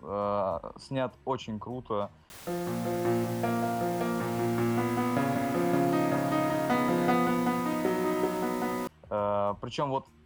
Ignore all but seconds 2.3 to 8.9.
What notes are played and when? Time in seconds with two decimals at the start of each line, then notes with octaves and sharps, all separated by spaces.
2.47 F3
2.67 A#2
2.85 F3
3.05 A#2
3.24 A#2
3.43 A#3
3.63 A#3
3.81 F3
4.01 A#3
4.20 A#2
4.39 A#2
4.58 A#2
4.77 B3
4.97 B3
5.16 C#3
5.36 C#3
5.55 F3
5.73 C#3
5.93 D#4
6.12 C#3
6.32 D#4
6.50 D#4
6.70 B3
6.88 F3
7.08 B3
7.27 B3
7.46 B3
7.66 D#4
7.85 F#3
8.04 D#4
8.23 F#3
8.42 B3
8.62 B3